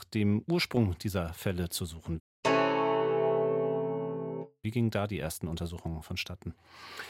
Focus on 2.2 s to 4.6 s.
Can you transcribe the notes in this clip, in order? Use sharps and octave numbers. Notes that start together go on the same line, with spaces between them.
C3 E3 A3 C#4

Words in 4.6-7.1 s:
Wie gingen da die ersten Untersuchungen vonstatten?